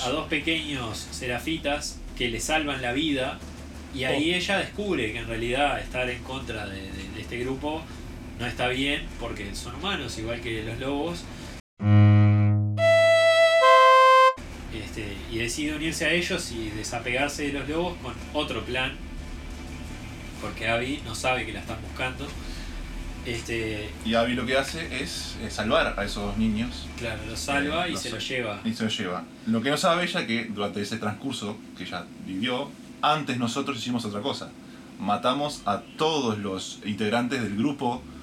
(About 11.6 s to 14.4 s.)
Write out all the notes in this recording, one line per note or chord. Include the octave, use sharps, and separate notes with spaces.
G#2
E5
C5